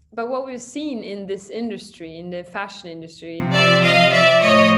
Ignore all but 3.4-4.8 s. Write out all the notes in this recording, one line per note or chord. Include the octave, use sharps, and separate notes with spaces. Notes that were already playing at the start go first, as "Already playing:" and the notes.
Already playing: C3 F3
D5 E5
D#5 F5
D5 E5
A2 F3 C#5 D#5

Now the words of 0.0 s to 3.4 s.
but what we've seen in this industry, in the fashion industry